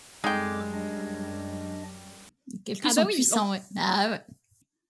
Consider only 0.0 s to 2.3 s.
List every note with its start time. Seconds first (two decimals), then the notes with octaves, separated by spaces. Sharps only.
0.24 F#2 G3 G#3 C4 D#4 A4 G5 D6
0.73 D4 D#5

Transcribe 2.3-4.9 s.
Les calculs Ah bah sont oui, puissants, ouais. Ah ouais.